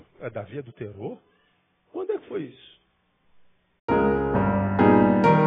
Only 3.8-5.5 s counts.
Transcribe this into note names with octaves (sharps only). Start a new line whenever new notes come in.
C#2 C#3 G#3 A#4
G1 G2 G3
A#2 G3 B3 D#4 G#4
D#3 G3 A#4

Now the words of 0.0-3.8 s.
é Davi adulterou? Quando é que foi isso?